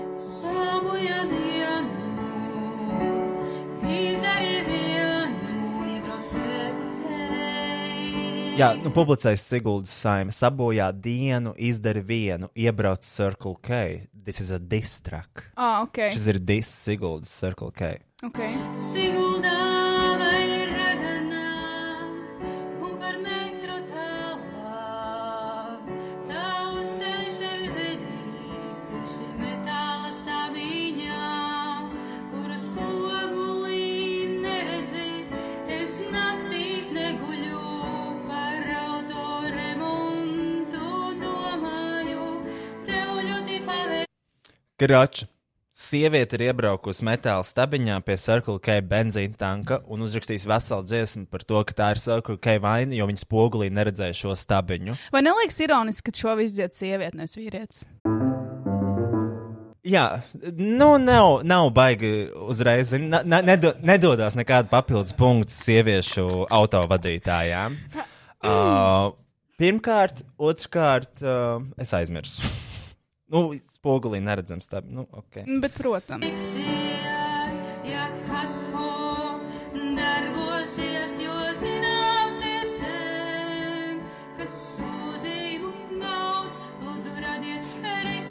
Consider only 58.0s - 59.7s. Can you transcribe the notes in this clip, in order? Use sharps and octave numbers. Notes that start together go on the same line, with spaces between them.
A2
C3
G2
G2
A#2
A2